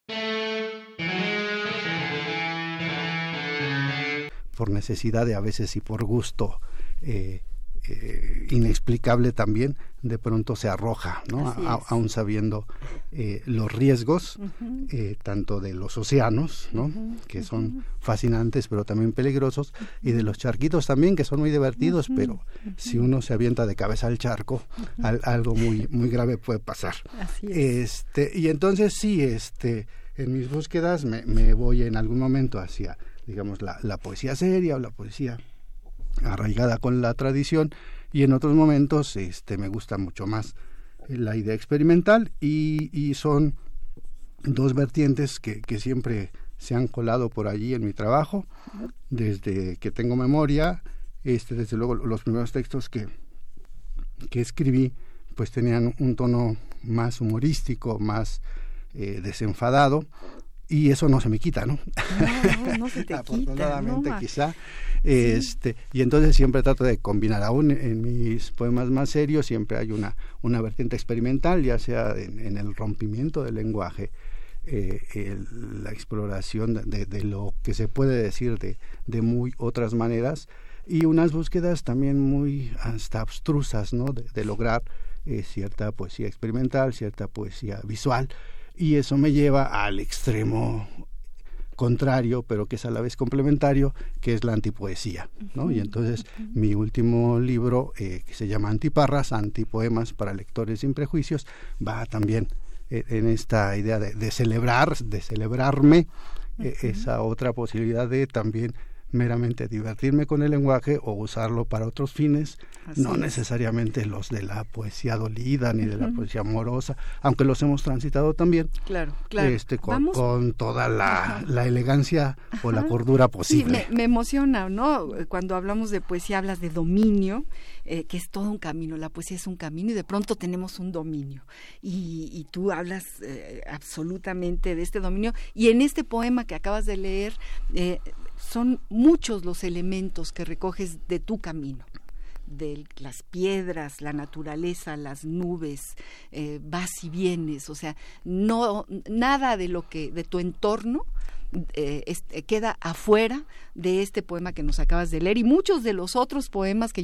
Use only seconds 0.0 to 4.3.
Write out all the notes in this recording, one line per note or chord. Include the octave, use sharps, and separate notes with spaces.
A3
E3
F#3
G#3
A3
G#3
E3
D3
D3
E3
E3
D3
E3
D3
C#3
D3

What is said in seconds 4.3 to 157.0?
por necesidad de a veces y por gusto eh, eh, inexplicable también, de pronto se arroja, ¿no? aún sabiendo eh, los riesgos, eh, tanto de los océanos, ¿no? Que son fascinantes pero también peligrosos, y de los charquitos también, que son muy divertidos, pero si uno se avienta de cabeza al charco, algo muy, muy grave puede pasar. Este, y entonces sí, este, en mis búsquedas me, me voy en algún momento hacia, digamos, la, la poesía seria o la poesía arraigada con la tradición y en otros momentos este me gusta mucho más la idea experimental y, son dos vertientes que, que, siempre se han colado por allí en mi trabajo desde que tengo memoria este desde luego los primeros textos que que escribí pues tenían un tono más humorístico más eh, desenfadado y eso no se me quita, ¿no? No, no, se te Afortunadamente, quizá. Este, Y entonces siempre trato de combinar, aún en mis poemas más serios, siempre hay una, una vertiente experimental, ya sea en, el rompimiento del lenguaje, eh, la exploración de, de, lo que se puede decir de, de muy otras maneras y unas búsquedas también muy hasta abstrusas, ¿no? De, lograr eh, cierta poesía experimental, cierta poesía visual y eso me lleva al extremo contrario, pero que es a la vez complementario, que es la antipoesía, ¿no? Y entonces mi último libro, eh, que se llama Antiparras, Antipoemas para lectores sin prejuicios, va también eh, en esta idea de, celebrar, de celebrarme, eh, esa otra posibilidad de también meramente divertirme con el lenguaje o usarlo para otros fines, no necesariamente los de la poesía dolida ni de la poesía amorosa, aunque los hemos transitado también. Claro, claro. Este, con, toda la, elegancia o la cordura posible. Sí, me, emociona, ¿no? Cuando hablamos de poesía hablas de dominio, eh, que es todo un camino, la poesía es un camino y de pronto tenemos un dominio. Y, tú hablas eh, absolutamente de este dominio y en este poema que acabas de leer, eh, son muchos los elementos que recoges de tu camino de las piedras, la naturaleza, las nubes, eh, vas y vienes, o sea, no nada de lo que de tu entorno eh, eh, queda afuera de este poema que nos acabas de leer y muchos de los otros poemas que